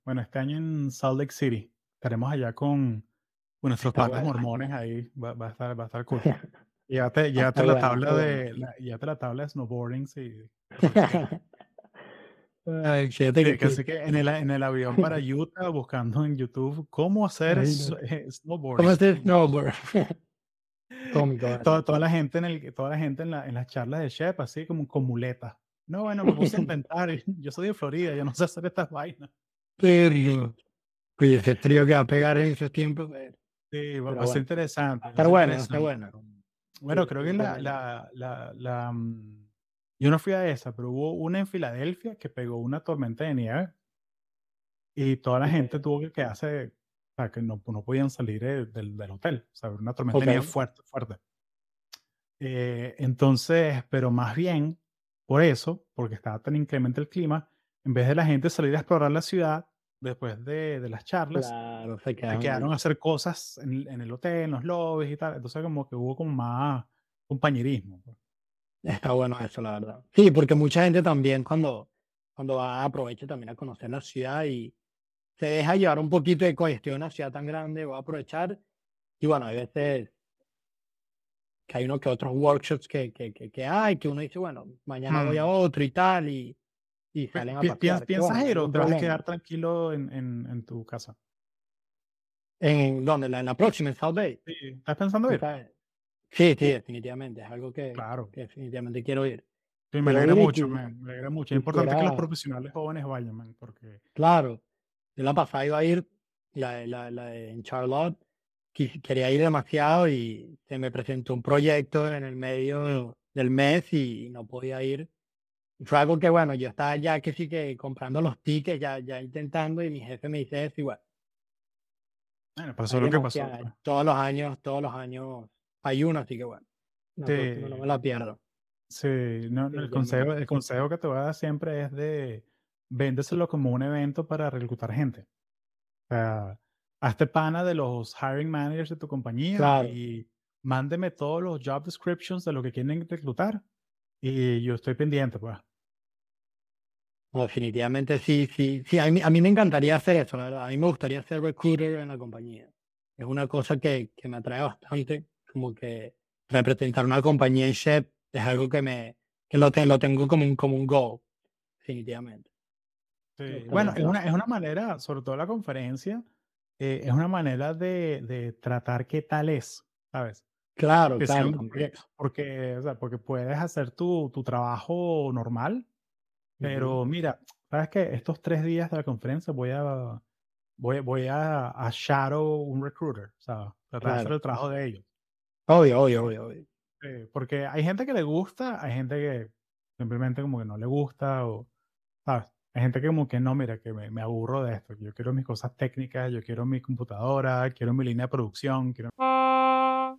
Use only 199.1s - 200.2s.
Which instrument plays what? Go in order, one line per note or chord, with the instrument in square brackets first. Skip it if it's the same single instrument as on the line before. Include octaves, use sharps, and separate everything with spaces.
[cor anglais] C4